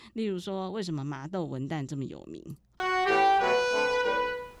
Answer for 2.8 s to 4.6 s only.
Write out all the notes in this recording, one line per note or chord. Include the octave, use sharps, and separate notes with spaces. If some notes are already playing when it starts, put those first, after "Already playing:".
Already playing: F#4
A2 E3 B3 G4
B2 F#3 A3 B4
D3 A3 C4
A2 G3 C4 B4